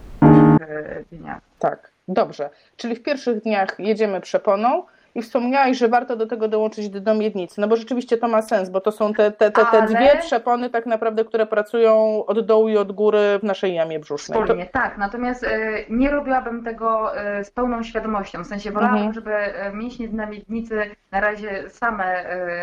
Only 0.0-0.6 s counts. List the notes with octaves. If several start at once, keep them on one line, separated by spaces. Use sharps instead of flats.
D#3 A#3 D4 G#4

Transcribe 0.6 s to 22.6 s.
e, dniach. Tak, dobrze. Czyli w pierwszych dniach jedziemy przeponą i wspomniałaś, że warto do tego dołączyć dno miednicy, no bo rzeczywiście to ma sens, bo to są te, te, te, te Ale- dwie przepony tak naprawdę, które pracują od dołu i od góry w naszej jamie brzusznej. To, Wspólnie, tak. Natomiast e, nie robiłabym tego e, z pełną świadomością. W sensie wolałabym, Mhm. żeby e, mięśnie na miednicy na razie same